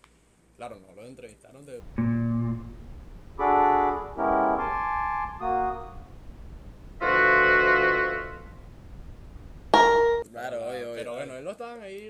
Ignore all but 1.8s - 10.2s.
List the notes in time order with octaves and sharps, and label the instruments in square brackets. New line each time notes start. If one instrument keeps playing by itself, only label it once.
[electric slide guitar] A#2
[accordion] D4 F#4 G#4 A4 B5 D6
G#3 B3 C#4 E4 G4 A#4
G#5 A5 C6 D6
A#3 F#4 D#6
[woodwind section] D2 B2 F3 F4 F#4 E5
[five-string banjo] A#4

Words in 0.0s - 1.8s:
Claro, no lo entrevistaron de.